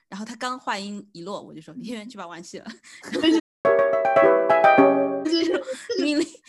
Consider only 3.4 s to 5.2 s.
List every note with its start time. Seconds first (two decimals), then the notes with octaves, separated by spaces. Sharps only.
3.65 G4 A#4 C#5 E5
3.79 C#5
3.93 E5
4.05 G5
4.16 C#5 E5
4.22 E4 G4 B4
4.50 E5 G#5
4.64 D#5 G5
4.78 C#4 G4 C#5